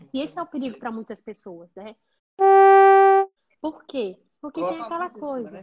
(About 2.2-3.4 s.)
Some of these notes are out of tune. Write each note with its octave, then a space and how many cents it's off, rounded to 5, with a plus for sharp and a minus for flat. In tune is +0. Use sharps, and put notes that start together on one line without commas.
G4 -10